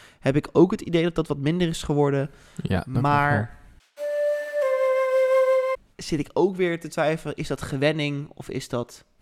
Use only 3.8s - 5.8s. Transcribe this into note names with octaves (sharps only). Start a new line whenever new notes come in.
D5
C5